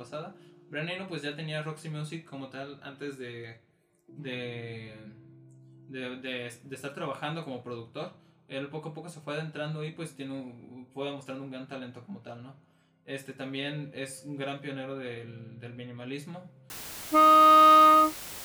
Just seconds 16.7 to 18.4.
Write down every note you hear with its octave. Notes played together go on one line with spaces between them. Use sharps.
D#4